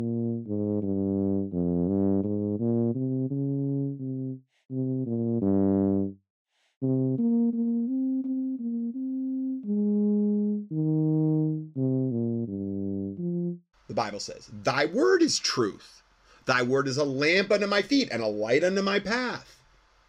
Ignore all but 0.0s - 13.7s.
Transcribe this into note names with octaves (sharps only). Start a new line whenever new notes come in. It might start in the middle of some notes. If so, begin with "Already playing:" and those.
Already playing: A#2
G#2
G2
F2
G2
G#2
A#2
C3
C#3
C3
C3
A#2
G2
C3
A#3
A#3
C4
C4
A#3
C4
G#3
D#3
C3
A#2
G2
F3